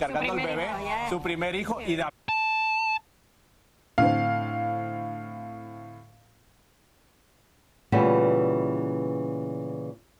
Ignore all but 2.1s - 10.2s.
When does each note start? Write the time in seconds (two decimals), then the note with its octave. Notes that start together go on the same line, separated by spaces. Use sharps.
2.29 A5
3.98 A2 D3 C4 F5
7.92 A#2 C#3 E3 G3 A3 B3